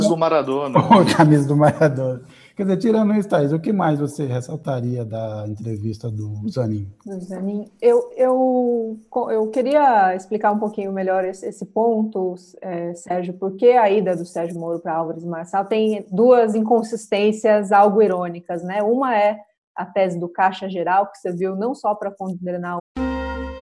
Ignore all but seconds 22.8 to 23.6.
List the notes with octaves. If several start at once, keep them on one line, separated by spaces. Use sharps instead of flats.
C#2 C4 A#4 C5